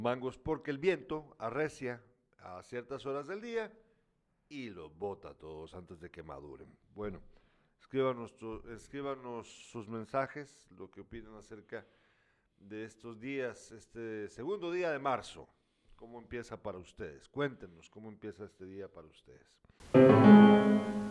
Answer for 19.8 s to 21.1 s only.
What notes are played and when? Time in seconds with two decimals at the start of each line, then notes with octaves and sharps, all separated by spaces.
19.94 C3 C4
20.09 A2 A3
20.24 G#3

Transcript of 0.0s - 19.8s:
mangos porque el viento arrecia a ciertas horas del día y los bota todos antes de que maduren. Bueno, escríbanos, escríbanos sus mensajes, lo que opinan acerca de estos días, este segundo día de marzo. ¿Cómo empieza para ustedes? Cuéntenos cómo empieza este día para ustedes,